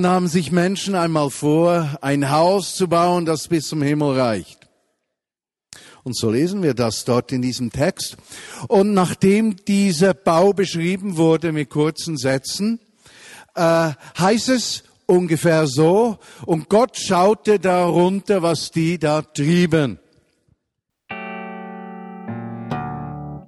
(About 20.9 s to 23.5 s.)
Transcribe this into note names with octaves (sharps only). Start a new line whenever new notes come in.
F#3 A3 G4
A#2
D2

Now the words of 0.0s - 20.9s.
nahmen sich Menschen einmal vor, ein Haus zu bauen, das bis zum Himmel reicht. Und so lesen wir das dort in diesem Text. Und nachdem dieser Bau beschrieben wurde mit kurzen Sätzen, äh, heißt es ungefähr so, und Gott schaute darunter, was die da trieben.